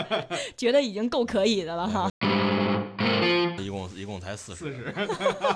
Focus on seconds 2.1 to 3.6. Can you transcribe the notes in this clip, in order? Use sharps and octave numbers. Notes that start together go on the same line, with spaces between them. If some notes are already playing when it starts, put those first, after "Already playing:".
G#2 G3
G#2 A#3
F3 F4